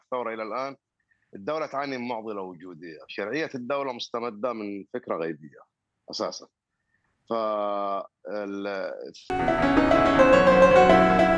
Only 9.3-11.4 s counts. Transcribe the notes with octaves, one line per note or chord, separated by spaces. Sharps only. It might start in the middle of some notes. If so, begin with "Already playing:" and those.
Already playing: C#3 F#4
E2
E4
E2 C#4
E3 D#4
C#3 E4
C#4
E2 C5
F#2 C#5
F#2 C5
C5
F#2 F#4
F#2 E4
F#2
E4